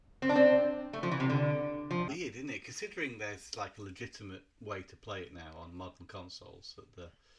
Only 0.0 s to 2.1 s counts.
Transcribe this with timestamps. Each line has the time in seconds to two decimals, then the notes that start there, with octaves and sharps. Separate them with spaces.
0.22 C4
0.29 D4
0.36 C4
0.93 A3
1.03 F3
1.11 E3
1.20 C3
1.30 D3
1.91 F3